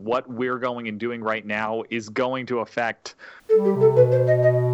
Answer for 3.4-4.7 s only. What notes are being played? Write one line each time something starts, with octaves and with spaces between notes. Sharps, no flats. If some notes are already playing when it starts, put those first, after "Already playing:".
A4
G3
G4
C3
A4
B2 B4
C5
D#5
D#5